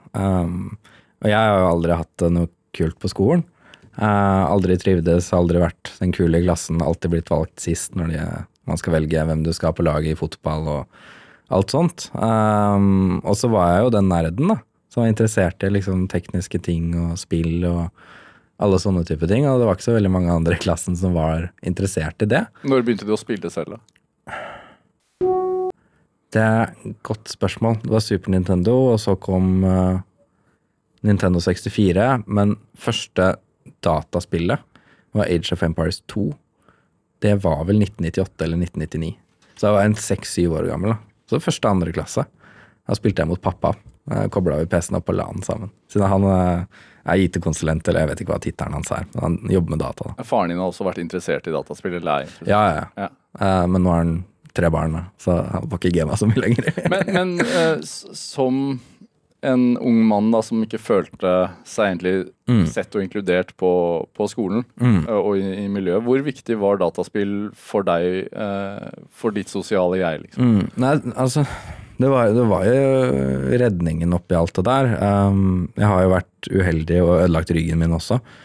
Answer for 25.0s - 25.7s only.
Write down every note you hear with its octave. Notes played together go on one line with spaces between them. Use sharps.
F#4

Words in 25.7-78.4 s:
Det er et godt spørsmål. Det var Super Nintendo, og så kom eh, Nintendo 64. Men første dataspillet var Age of Empires 2. Det var vel 1998 eller 1999. Så jeg var en seks-syv år gammel. da. Så første andre klasse. Da spilte jeg mot pappa. Kobla vi PC-en opp på LAN sammen. Siden han eh, er IT-konsulent, eller jeg vet ikke hva tittelen hans er. Men han jobber med data. da. Faren din har også vært interessert i dataspill, eller ei? Ja, ja, ja. Ja. Eh, Men nå har han tre barn, da, så han var ikke gama så mye lenger. Men, men uh, som en ung mann da, som ikke følte seg egentlig Mm. sett og inkludert på, på skolen mm. og i, i miljøet, hvor viktig var dataspill for deg, eh, for ditt sosiale jeg? liksom? Mm, nei, altså det var, det var jo redningen oppi alt det der. Um, jeg har jo vært uheldig og ødelagt ryggen min også.